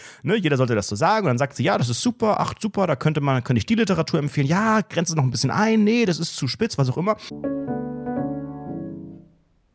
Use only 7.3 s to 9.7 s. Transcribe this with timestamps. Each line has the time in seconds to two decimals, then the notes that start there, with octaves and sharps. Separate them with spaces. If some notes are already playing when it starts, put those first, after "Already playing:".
Already playing: D2 D3
7.44 C#4
7.67 D2 D3 B3
8.06 B3
8.16 D2 D3 C#4
8.66 G1 C#3 E3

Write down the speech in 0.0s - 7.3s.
Ne, jeder sollte das so sagen. Und dann sagt sie, ja, das ist super, ach super, da könnte man, könnte ich die Literatur empfehlen. Ja, grenzt es noch ein bisschen ein. Nee, das ist zu spitz, was auch immer.